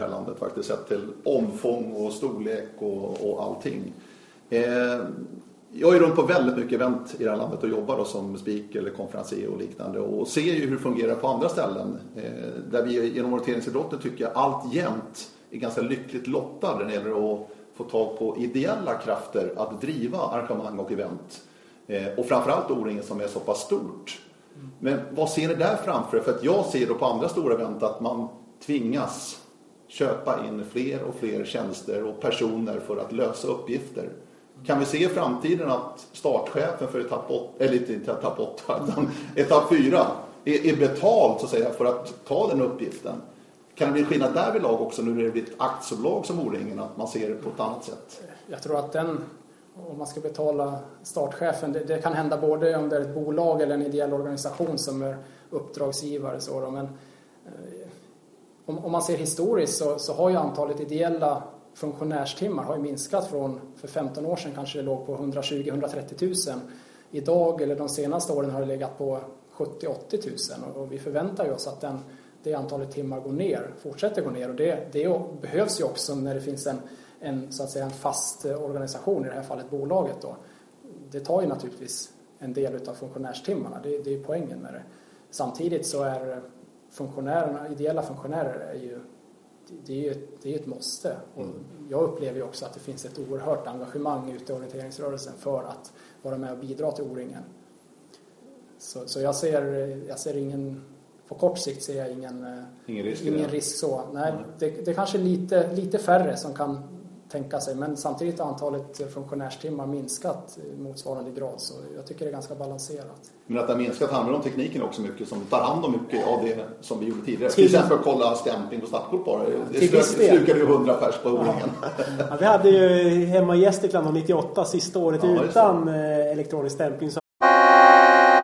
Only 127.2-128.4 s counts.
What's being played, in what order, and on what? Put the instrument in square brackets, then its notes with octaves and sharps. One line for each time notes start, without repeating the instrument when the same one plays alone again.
[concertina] C4 C#4 F4 F#4 D#5 G5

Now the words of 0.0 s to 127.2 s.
här landet faktiskt sett till omfång och storlek och, och allting. Eh, jag är runt på väldigt mycket event i det här landet och jobbar då som speaker eller konferencier och liknande och ser ju hur det fungerar på andra ställen eh, där vi genom orienteringsidrotten tycker jag alltjämt är ganska lyckligt lottade när det gäller att få tag på ideella krafter att driva arrangemang och event. Eh, och framförallt O-ringen som är så pass stort men vad ser ni där framför er? För att jag ser då på andra stora event att man tvingas köpa in fler och fler tjänster och personer för att lösa uppgifter. Kan vi se i framtiden att startchefen för etapp 8, eller inte etapp 8, utan etapp 4 är, är betald så att säga för att ta den uppgiften? Kan det bli skillnad därvidlag också nu när det blir ett aktiebolag som O-ringen, att man ser det på ett annat sätt? Jag tror att den om man ska betala startchefen. Det, det, kan hända både om det är ett bolag eller en ideell organisation som är uppdragsgivare. Så då. Men, eh, om, om, man ser historiskt så, så, har ju antalet ideella funktionärstimmar har minskat från, för 15 år sedan kanske det låg på 120-130 000. Idag eller de senaste åren har det legat på 70-80 000 och, och vi förväntar oss att den, det antalet timmar går ner, fortsätter gå ner och det, det behövs ju också när det finns en en, så att säga, en fast eh, organisation, i det här fallet bolaget. Då. Det tar ju naturligtvis en del av funktionärstimmarna, det, det är poängen med det. Samtidigt så är funktionärerna, ideella funktionärer är ju det är ju ett, det är ett måste. Och mm. jag upplever ju också att det finns ett oerhört engagemang ute i orienteringsrörelsen för att vara med och bidra till O-ringen. Så, så jag, ser, jag ser ingen, på kort sikt ser jag ingen, ingen risk, ingen risk så. Nej, mm. det, det är kanske lite, lite färre som kan tänka sig. Men samtidigt har antalet funktionärstimmar minskat i motsvarande grad så jag tycker det är ganska balanserat. Men att det har minskat handlar om tekniken också mycket som tar hand om mycket av det som vi gjorde tidigare. Till, till exempel att kolla stämpling på startkort bara. Det slukade ju 100 pers på O-ringen. Ja. vi hade ju hemma i Gästrikland 98, sista året ja, utan eh, elektronisk stämpling så